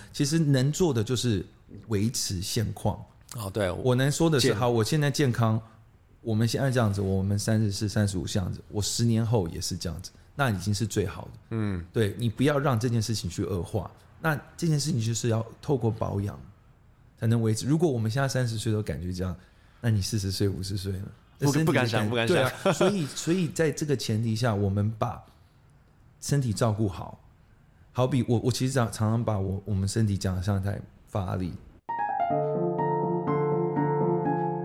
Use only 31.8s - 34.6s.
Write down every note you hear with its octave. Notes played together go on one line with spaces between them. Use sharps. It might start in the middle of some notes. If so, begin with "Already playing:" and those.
A#5
G#5
G5
F5
D3 D#5
F3
D3 A#5
F3
D3 C6
F3
D3 A#5
F3
D3 G#5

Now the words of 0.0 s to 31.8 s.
其实能做的就是维持现况。哦，对，我能说的是，好，我现在健康，我们现在这样子，我们三十四、三十五这样子，我十年后也是这样子，那已经是最好的。嗯，对，你不要让这件事情去恶化。那这件事情就是要透过保养才能维持。如果我们现在三十岁都感觉这样，那你四十岁、五十岁了？不不敢想，不敢想。所以所以在这个前提下，我们把身体照顾好。好比我我其实常常常把我我们身体讲的像台发力，